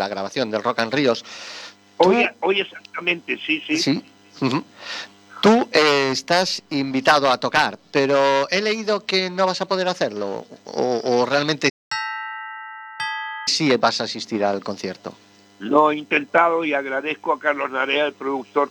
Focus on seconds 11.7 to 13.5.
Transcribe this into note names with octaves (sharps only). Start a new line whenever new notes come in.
A5 E6 G6 A#6 B6 F7
A5 D#6 G#6 B6 G7